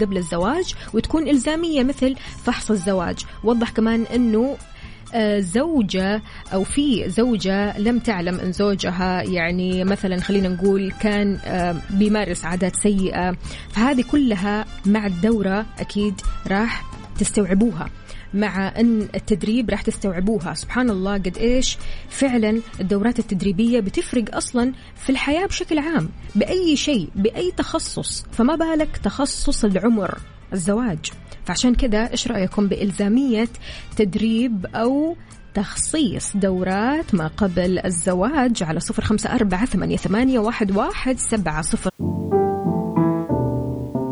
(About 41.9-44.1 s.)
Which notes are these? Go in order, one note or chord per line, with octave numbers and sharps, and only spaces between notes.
G1 F2 D3 A3
G3 G4
F2 E3 A3
E3 E4
E1 D2 C3 D4
C3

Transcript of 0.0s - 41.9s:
قبل الزواج وتكون إلزامية مثل فحص الزواج. وضح كمان إنه آه، زوجة أو في زوجة لم تعلم أن زوجها يعني مثلا خلينا نقول كان آه، بيمارس عادات سيئة فهذه كلها مع الدورة أكيد راح تستوعبوها. مع أن التدريب راح تستوعبوها. سبحان الله قد إيش فعلا الدورات التدريبية بتفرق أصلا في الحياة بشكل عام بأي شيء بأي تخصص. فما بالك تخصص العمر الزواج. فعشان كذا إيش رأيكم بإلزامية تدريب أو تخصيص دورات ما قبل الزواج على صفر خمسة أربعة ثمانية, ثمانية واحد, واحد سبعة صفر